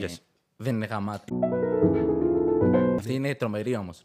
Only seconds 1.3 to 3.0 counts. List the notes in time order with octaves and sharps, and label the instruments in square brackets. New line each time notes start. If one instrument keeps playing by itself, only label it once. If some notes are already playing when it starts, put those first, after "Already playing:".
Already playing: [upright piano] B1 B2 F#3
E5
B4
A#4
A4
D#2 C#3 E3 G#4
A4
G#4
F4
A4
A4
B1 B2 F#3 B4
C5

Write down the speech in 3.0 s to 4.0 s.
Αυτή είναι τρομερή όμως.